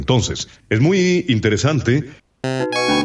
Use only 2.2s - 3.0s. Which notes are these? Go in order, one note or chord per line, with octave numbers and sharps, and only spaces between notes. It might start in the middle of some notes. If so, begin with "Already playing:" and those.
C3
D#4 F#4 B4
B2 G#5 C#6
D2 C#4 D4 B5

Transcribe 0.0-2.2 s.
Entonces, es muy interesante